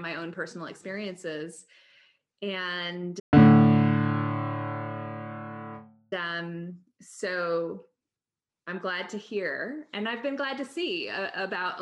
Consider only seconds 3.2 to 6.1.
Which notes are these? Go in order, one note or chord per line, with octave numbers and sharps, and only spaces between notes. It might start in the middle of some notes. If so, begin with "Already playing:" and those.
A2 D3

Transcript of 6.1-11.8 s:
um, so I'm glad to hear. And I've been glad to see uh, about